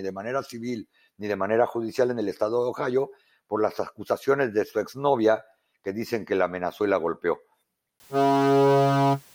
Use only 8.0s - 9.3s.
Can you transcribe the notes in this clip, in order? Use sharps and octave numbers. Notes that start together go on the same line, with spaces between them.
C#3